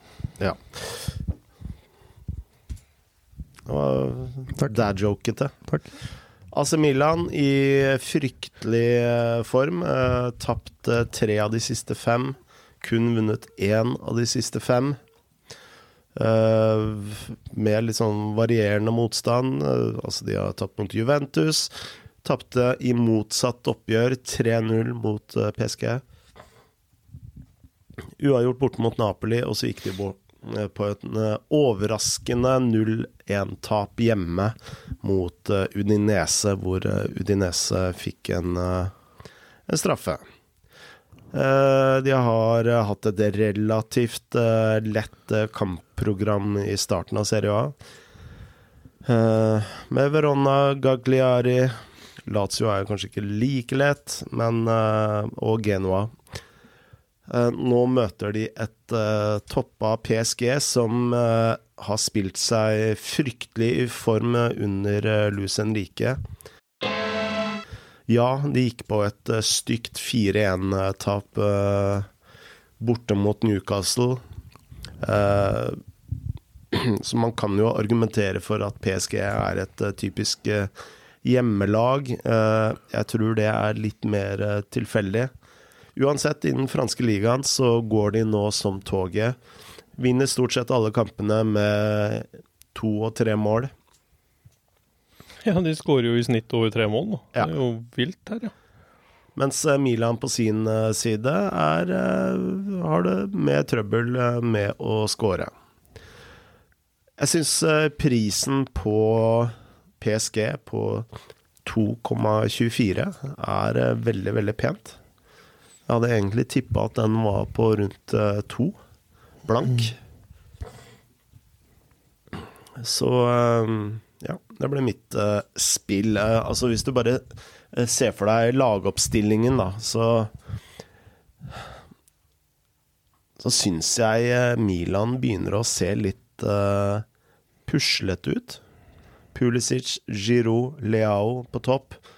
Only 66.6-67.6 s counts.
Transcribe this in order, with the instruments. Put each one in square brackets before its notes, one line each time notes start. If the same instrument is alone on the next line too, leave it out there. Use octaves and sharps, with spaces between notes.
[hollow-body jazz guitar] F#2 A4 C5 [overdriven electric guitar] G#3 A3 [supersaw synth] E5